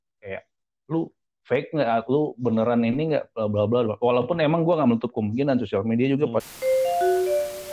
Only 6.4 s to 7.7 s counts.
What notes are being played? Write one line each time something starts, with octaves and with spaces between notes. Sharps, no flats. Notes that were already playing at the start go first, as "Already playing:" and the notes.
C5
F5
F#4
D5